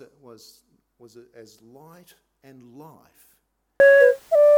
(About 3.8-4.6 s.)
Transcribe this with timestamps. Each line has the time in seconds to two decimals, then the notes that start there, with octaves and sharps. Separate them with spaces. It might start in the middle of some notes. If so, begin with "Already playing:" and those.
Already playing: C#5
4.00 B4
4.32 E5
4.35 D5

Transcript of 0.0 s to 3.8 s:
a, was, was a, as light and life